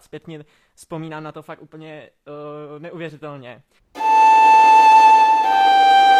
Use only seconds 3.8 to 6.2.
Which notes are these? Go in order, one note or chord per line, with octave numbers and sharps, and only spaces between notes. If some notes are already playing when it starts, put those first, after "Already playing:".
A5
G5